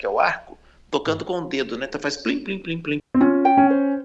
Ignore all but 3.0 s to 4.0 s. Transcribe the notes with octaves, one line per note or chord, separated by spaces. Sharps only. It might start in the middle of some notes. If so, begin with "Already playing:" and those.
C4
C#4 F4
G5
C#4
C5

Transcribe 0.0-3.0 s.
que é o arco, tocando com o dedo, né? Então faz plim, plim, plim, plim,